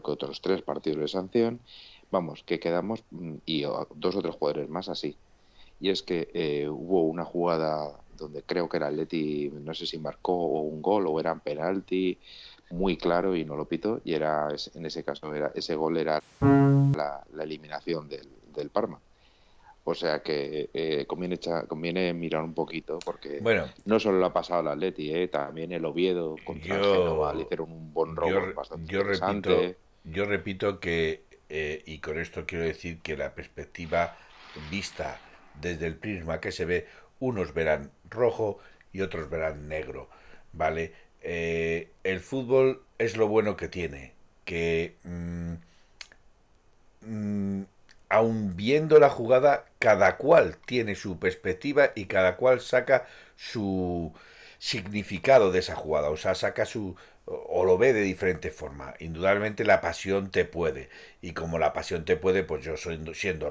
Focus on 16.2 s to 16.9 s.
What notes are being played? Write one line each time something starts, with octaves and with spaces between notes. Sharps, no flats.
C#3